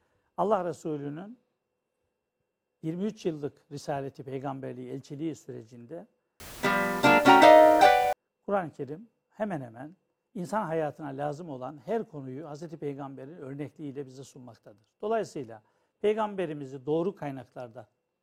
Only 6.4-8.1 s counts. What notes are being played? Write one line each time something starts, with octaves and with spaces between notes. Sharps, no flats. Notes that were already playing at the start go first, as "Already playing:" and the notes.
F3 G3 B3
F#3 G#3 A#3 D4 F4
A3 C#4 D4 F#4 G5 A#5
D#4 A4 B4 D5 D#5 F5
B4 C#5 D5 F#5 G5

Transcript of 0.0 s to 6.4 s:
Allah Resulü'nün 23 yıllık risaleti, peygamberliği, elçiliği sürecinde